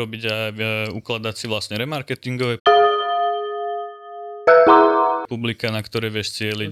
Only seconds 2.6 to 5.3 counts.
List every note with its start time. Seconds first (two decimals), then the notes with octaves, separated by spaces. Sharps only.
2.66 G#4 F5 D#6 A6 G7
4.47 B4 E5 E6 F#6 G6
4.67 E4 G#4 F#5 A#5 C6 D6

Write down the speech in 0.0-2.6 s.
robiť aj e, ukladať si vlastne remarketingové